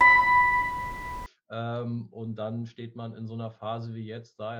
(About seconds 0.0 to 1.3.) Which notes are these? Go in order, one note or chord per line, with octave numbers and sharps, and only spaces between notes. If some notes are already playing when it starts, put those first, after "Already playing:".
B5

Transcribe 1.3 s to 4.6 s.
Ähm, und dann steht man in so einer Phase wie jetzt da.